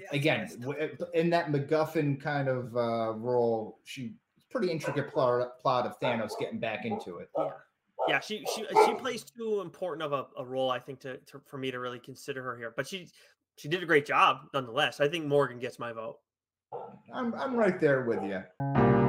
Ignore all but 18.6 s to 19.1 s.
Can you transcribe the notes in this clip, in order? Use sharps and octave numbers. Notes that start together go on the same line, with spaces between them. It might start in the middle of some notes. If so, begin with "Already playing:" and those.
Already playing: C#3
C2 A#2 G3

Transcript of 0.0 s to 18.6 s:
again, in that MacGuffin kind of uh, role, she pretty intricate plot, plot of Thanos getting back into it. Yeah, yeah. She she she plays too important of a, a role, I think, to, to, for me to really consider her here. But she she did a great job nonetheless. I think Morgan gets my vote. I'm I'm right there with you.